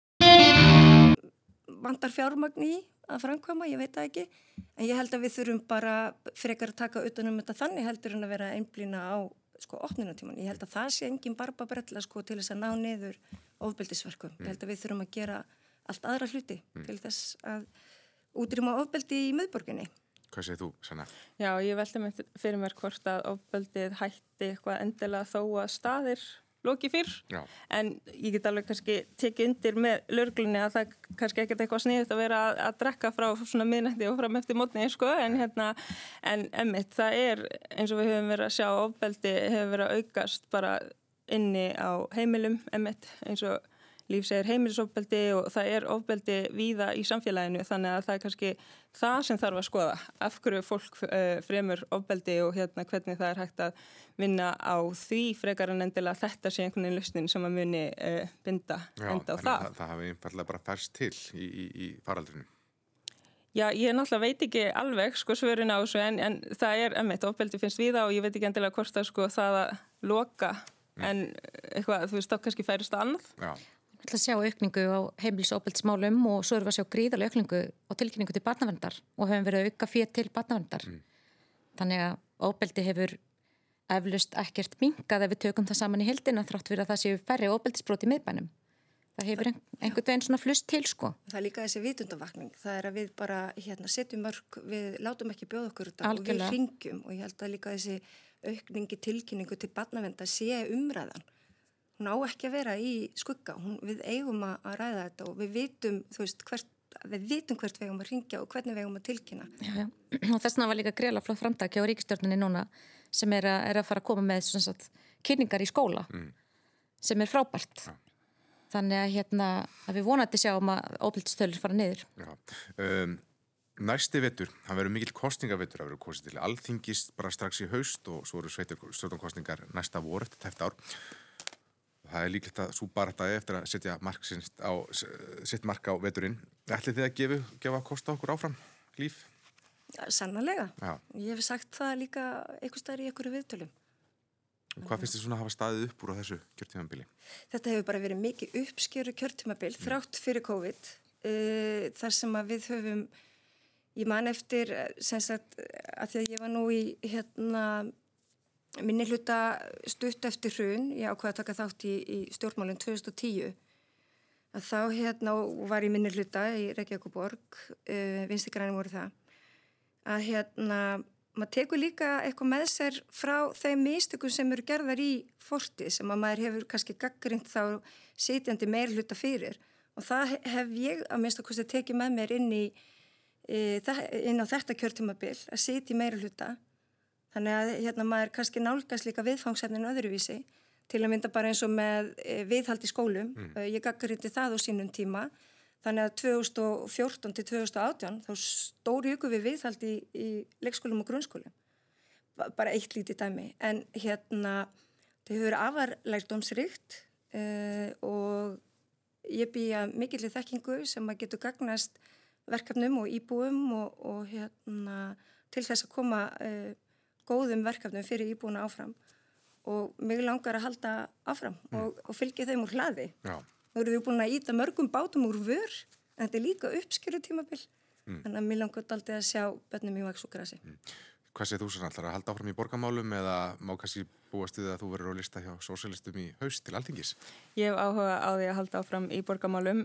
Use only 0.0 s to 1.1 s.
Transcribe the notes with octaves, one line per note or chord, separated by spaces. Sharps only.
F4
D4
D#2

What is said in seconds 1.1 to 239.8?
vandar fjármagn í að framkvæma, ég veit það ekki en ég held að við þurfum bara frekar að taka utanum þetta þannig heldur en að vera einblýna á sko opnunatíman ég held að það sé engin barba brella sko til þess að ná niður ofbeldisverkum mm. ég held að við þurfum að gera allt aðra hluti mm. til þess að útrýma ofbeldi í miðborginni Hvað segir þú, Sanna? Já, ég veldi mig fyrir mér hvort að ofbeldið hætti eitthvað endilega þó að staðir loki fyrr Já. en ég get alveg kannski tekið undir með lörglunni að það kannski ekkert eitthvað sniðist að vera að, að drekka frá svona miðnætti og fram eftir mótni sko, en hérna, en emmitt það er eins og við höfum verið að sjá ofbeldi hefur verið að aukast bara inni á heimilum emmitt eins og líf segir heimilisofbeldi og það er ofbeldi víða í samfélaginu þannig að það er kannski það sem þarf að skoða af hverju fólk uh, fremur ofbeldi og hérna hvernig það er hægt að vinna á því frekar en endilega þetta sé einhvern veginn lustin sem að muni uh, binda Já, enda á það. Það, það hafi einfallega bara færst til í, í, í faraldrinu. Já, ég náttúrulega veit ekki alveg sko svörin á þessu en, en það er, emitt, ofbeldi finnst við á og ég veit ekki endilega hvort það sko það að loka mm. en eitthvað, þú veist, þá kannski færist að annað. Já ætla að sjá aukningu á heimilisofbildsmálum og svo erum við að sjá gríðarlega aukningu á tilkynningu til barnavendar og hefum verið að auka fyrir til barnavendar. Mm. Þannig að ofbildi hefur eflust ekkert mingað ef við tökum það saman í heldina þrátt fyrir að það séu færri ofbildisbrót í miðbænum. Það hefur einhvern veginn svona flust til sko. Það er líka þessi vitundavakning. Það er að við bara hérna, setjum mörg, við látum ekki bjóða okkur þetta og við ringjum og ég held að líka þessi aukningi tilkynningu til barnavenda sé umræðan hún á ekki að vera í skugga hún, við eigum að ræða þetta og við vitum veist, hvert, við vitum hvert við eigum að ringja og hvernig við eigum að tilkynna já, já. og þess vegna var líka greiðlega flott framtaki á ríkistjórnunni núna sem er að, er að fara að koma með sagt, kynningar í skóla mm. sem er frábært ja. þannig að, hérna, að við vonandi sjáum að óbildstölur fara niður um, Næsti vettur, það verður mikil kostningavettur að verður kostið til alþingist bara strax í haust og svo eru sveitur stjórnarkostningar næsta voru eftir tæft ár það er líklegt að svo þetta eftir að setja mark á, sitt mark á veturinn. Ætli þið að gefa, gefa kosta okkur áfram líf? Ja, sannlega. Já. Ég hef sagt það líka eitthvað stær í einhverju viðtölum. Hvað finnst þið svona að hafa staðið upp úr á þessu kjörtímabili? Þetta hefur bara verið mikið uppskjöru kjörtímabil mm. þrátt fyrir COVID uh, þar sem að við höfum, ég man eftir sem sagt að því að ég var nú í hérna minni hluta stutt eftir hrun, ég ákvaði að taka þátt í, í stjórnmálinn 2010 að þá hérna var ég minni hluta í Reykjavík og Borg uh, vinstikræni voru það að hérna maður tekur líka eitthvað með sér frá þeim místökum sem eru gerðar í forti sem að maður hefur kannski gaggrind þá sitjandi meir hluta fyrir. Og það hef ég að minnst að tekið með mér inn í e, inn á þetta kjörtumabil að sitja meir hluta Þannig að hérna maður kannski nálgast líka viðfangsefninu öðruvísi til að mynda bara eins og með e, viðhald í skólum. Mm. Ég gaggar hindi það á sínum tíma. Þannig að 2014 til 2018 þá stóri ykkur við viðhald í, í leikskólum og grunnskólum. Bara eitt lítið dæmi. En hérna þau hefur afarlægt omsrikt uh, og ég býja mikill í þekkingu sem að getur gagnast verkefnum og íbúum og, og hérna til þess að koma uh, góðum verkefnum fyrir íbúna áfram og mig langar að halda áfram mm. og, og fylgja þeim úr hlaði. Já. Nú erum við búin að íta mörgum bátum úr vör en þetta er líka uppskjöru tímabil mm. þannig að mér langar aldrei að sjá bennum í vaks og grasi. Mm. Hvað segir þú svo allar að halda áfram í borgamálum eða má kannski búast við að þú verður á lista hjá sósjálistum í haust til alþingis? Ég hef áhuga á því að halda áfram í borgamálum.